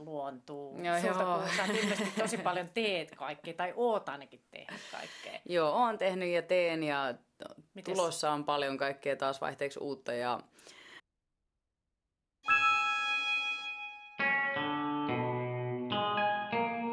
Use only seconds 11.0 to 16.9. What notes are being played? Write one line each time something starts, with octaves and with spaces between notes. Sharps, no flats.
G#5 E6 G#6 E7
C#4
D3
B2
G#3
G#5
A#3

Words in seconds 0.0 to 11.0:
luontuu. Joo, Sulta joo. ilmeisesti tosi paljon teet kaikkea, tai oot ainakin tehnyt kaikkea. Joo, oon tehnyt ja teen ja Mites? tulossa on paljon kaikkea taas vaihteeksi uutta ja